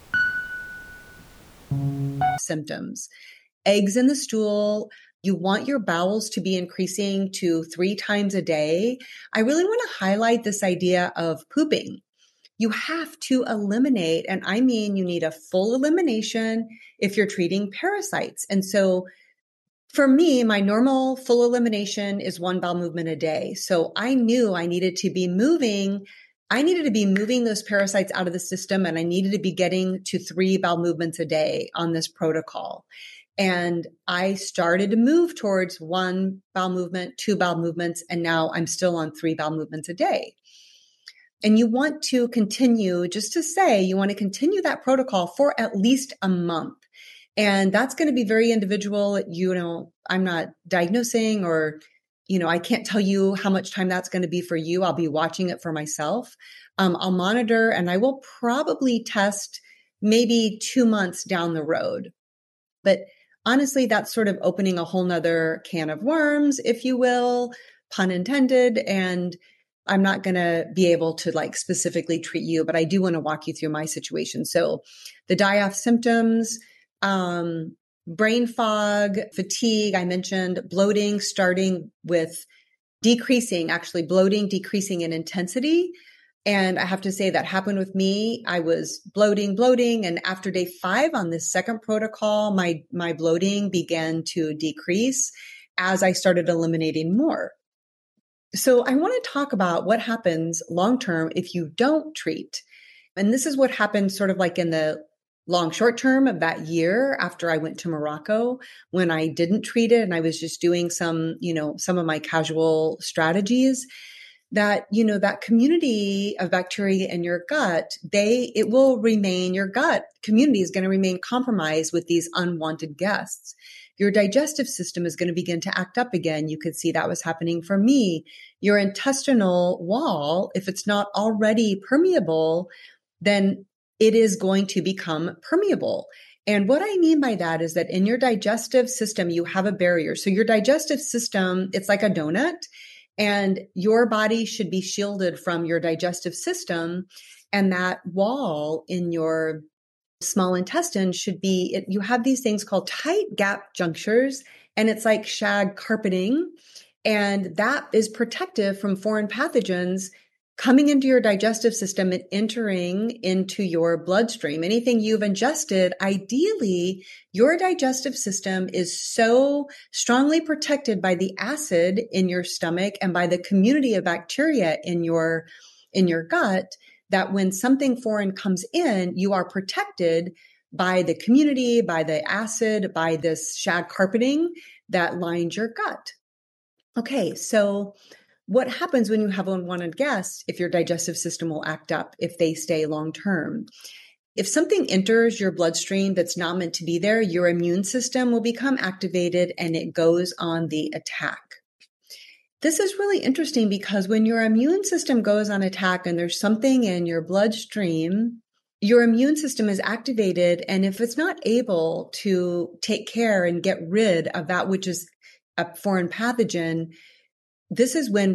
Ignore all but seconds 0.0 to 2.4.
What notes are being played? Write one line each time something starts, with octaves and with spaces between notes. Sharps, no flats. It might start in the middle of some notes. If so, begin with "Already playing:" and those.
F#6
C#3
F#5